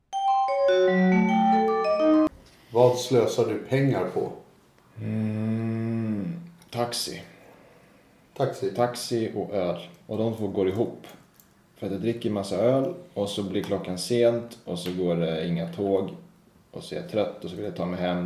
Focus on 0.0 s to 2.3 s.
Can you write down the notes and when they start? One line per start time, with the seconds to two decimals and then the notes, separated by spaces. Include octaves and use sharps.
0.13 G5
0.28 C6
0.48 C#5
0.68 F#4
0.88 F#3
1.12 A3
1.29 G5
1.52 A4
1.68 D6
1.84 D#5
2.00 D#4
2.14 C6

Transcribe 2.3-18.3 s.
Vad slösar du pengar på? Mm. Taxi. Taxi. Taxi och öl. Och de två går ihop. För att jag dricker massa öl och så blir klockan sent och så går det inga tåg. Och så är jag trött och så vill jag ta mig hem.